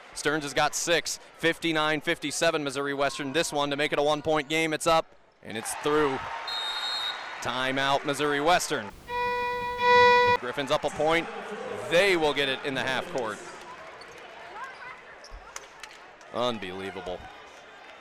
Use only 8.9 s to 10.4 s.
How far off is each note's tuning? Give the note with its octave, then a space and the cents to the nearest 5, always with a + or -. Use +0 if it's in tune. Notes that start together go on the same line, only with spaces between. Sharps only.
B4 -15
B4 -15